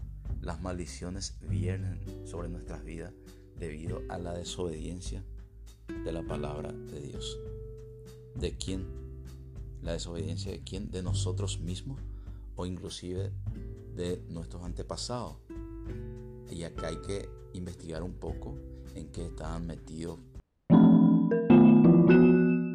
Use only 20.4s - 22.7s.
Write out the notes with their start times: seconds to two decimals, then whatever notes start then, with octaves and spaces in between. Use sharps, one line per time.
20.70 E3 F3 A3 C4 D4 B5
21.31 A#4
21.50 D#3 A3 B3 F4 B5 E7
21.84 E3 F3 E4 F4
22.07 F3 B3 F#4 F#6 E7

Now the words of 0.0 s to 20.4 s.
las maldiciones vienen sobre nuestras vidas debido a la desobediencia de la palabra de Dios. ¿De quién? La desobediencia de quién? De nosotros mismos o inclusive de nuestros antepasados. Y acá hay que investigar un poco en qué estaban metidos